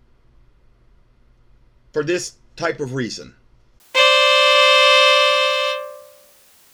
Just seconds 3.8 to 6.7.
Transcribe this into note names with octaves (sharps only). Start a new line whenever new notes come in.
C5 D5